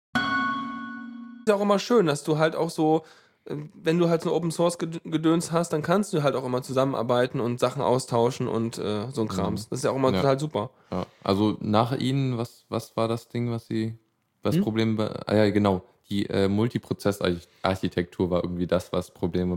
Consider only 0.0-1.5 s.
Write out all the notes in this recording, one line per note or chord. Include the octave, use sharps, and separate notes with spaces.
A#3 C4 C#4 C#6 F#6